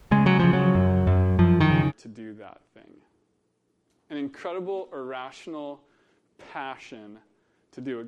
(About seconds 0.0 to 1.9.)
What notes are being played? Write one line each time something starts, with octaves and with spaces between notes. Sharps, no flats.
C#3 G#3
F#3
C#3 F3
F#3
F#2
F#2
F#2 F3
D#3
C#3